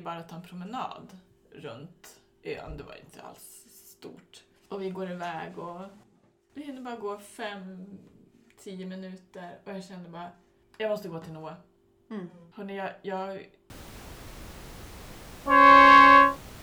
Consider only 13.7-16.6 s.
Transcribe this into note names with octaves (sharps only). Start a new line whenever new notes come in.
C#4 C5 C#5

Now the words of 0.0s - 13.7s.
bara ta en promenad runt ön. Det var inte alls stort. Och vi går iväg och det hinner bara gå fem, tio minuter och jag kände bara, jag måste gå till Noah. Mm. Hörrni, jag, jag,